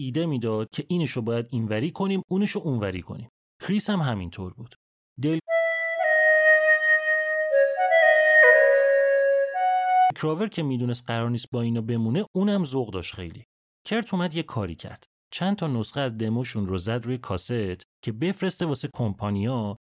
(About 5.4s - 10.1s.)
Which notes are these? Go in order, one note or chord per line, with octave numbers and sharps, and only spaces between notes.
E5
F#5
D#5
C#5
F#5
E5
D#5
B4
C#5
F#5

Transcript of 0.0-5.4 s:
ایده می‌داد که اینشو باید اینوری کنیم اونشو اونوری کنیم. کریس هم همینطور بود. دل